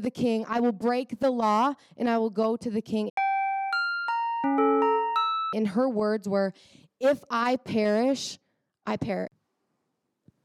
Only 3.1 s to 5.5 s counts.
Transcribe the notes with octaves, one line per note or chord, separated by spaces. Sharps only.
G5
F6
A#5
C#4
A4
A#5
E6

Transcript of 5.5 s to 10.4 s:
And her words were, If I perish, I perish.